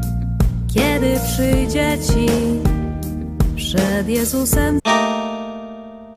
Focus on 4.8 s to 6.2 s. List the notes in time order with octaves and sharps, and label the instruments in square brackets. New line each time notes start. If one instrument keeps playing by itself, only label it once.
[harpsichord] A3 A#3 D#4 G4 A#4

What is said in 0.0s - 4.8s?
kiedy przyjdzie ci przed Jezusem